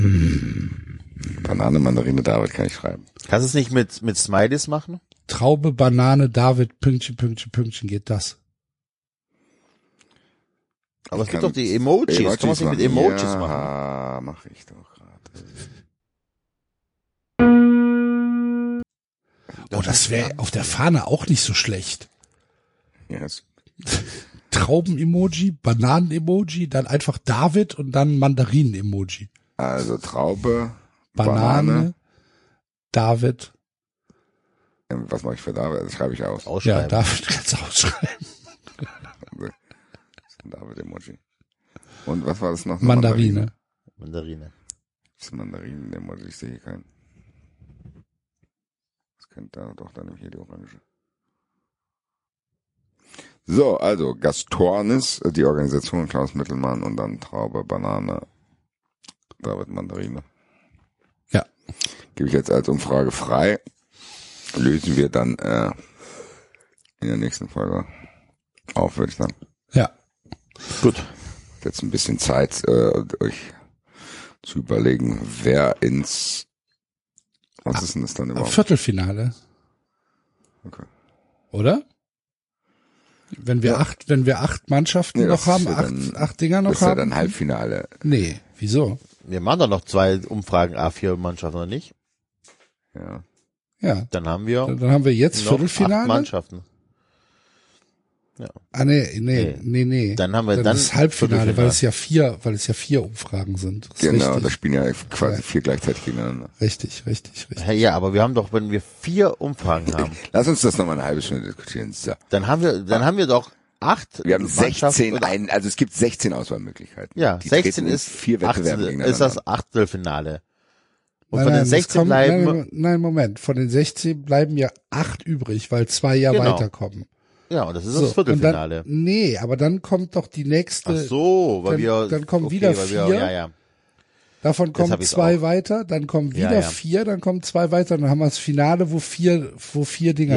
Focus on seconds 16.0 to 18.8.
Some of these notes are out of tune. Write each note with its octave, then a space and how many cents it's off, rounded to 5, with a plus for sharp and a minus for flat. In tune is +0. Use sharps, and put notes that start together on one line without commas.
A#3 +45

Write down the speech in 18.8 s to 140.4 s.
Oh, das wäre auf der Fahne auch nicht so schlecht. Ist- Trauben-Emoji, Bananen-Emoji, dann einfach David und dann Mandarinen-Emoji. also Traube, Banane, Banane. David. Ähm, Was mache ich für David? Das schreibe ich aus. Ja. David kannst du ausschreiben. David Emoji. Und was war das noch? Mandarine. Mandarine. Das ist Mandarinen Emoji, ich sehe keinen. Das könnte da doch dann hier die Orange. So, also Gastornis, die Organisation Klaus Mittelmann und dann Traube, Banane, David Mandarine. Ja. Gebe ich jetzt als Umfrage frei. Lösen wir dann äh, in der nächsten Folge auf, würde ich sagen. Ja. Gut. Jetzt ein bisschen Zeit, äh, euch zu überlegen, wer ins was ist denn das dann überhaupt? Viertelfinale, Okay. oder? Wenn wir acht, wenn wir acht Mannschaften Nee, noch das haben, ja acht, dann- acht Dinger noch Das ist ja haben. dann Halbfinale. nee, wieso? Wir machen doch noch zwei Umfragen A4-Mannschaften, oder nicht? Ja. Ja. Dann haben wir Dann, dann haben wir jetzt noch acht Viertelfinale. Mannschaften. Ah nee, nee, Nee. nee, nee. Dann haben wir dann das ist Halbfinale, weil es ja vier, weil es ja vier Umfragen sind. Das Genau, da spielen ja quasi Ja. vier gleichzeitig gegeneinander. richtig, richtig, richtig. Hey, ja, aber wir haben doch, wenn wir vier Umfragen haben, Lass uns das nochmal eine halbe Stunde diskutieren. So. dann haben wir, dann haben wir doch acht. Wir haben Mannschaften 16 oder- ein, also es gibt 16 Auswahlmöglichkeiten. Ja, Die 16 treten in ist vier Achtel, gegeneinander. ist das Achtelfinale. Und Nein, von den nein, es 16 kommen- bleiben, Nein, nein, Moment. Von den 16 bleiben ja acht übrig, weil zwei ja Genau. weiterkommen. Ja, und das ist So, das Viertelfinale. Dann, nee, aber dann kommt doch die nächste. Ach so, weil dann- wir, dann kommen okay, wieder weil wir, vier. ja, ja. Davon kommen zwei auch. weiter, dann kommen Ja, wieder ja. vier, dann kommen zwei weiter, dann haben wir das Finale, wo vier, wo vier Dinger